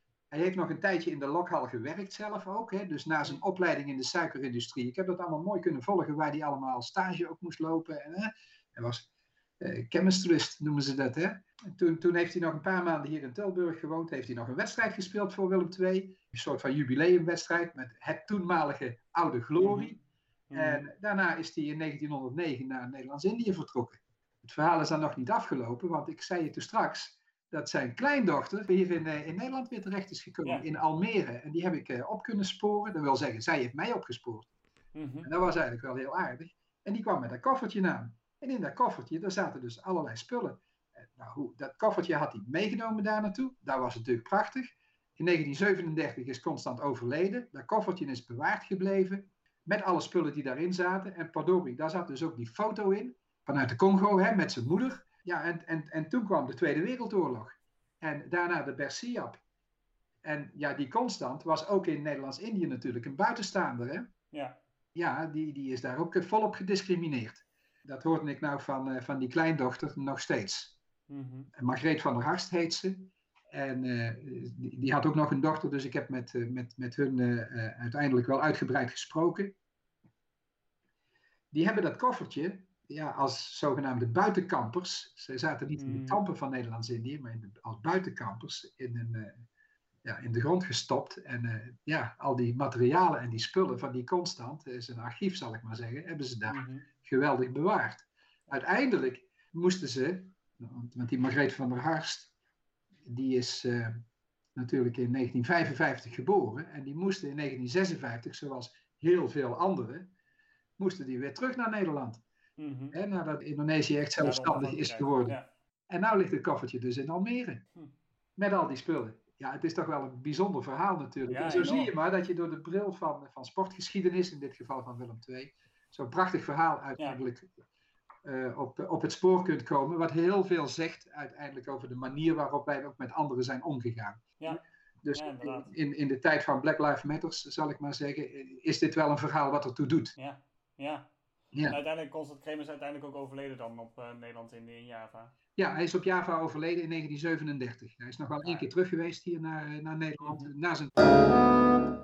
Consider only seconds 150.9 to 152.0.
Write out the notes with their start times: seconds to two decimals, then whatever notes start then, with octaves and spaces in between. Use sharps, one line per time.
150.97 D2 G#2 C#3
151.28 B3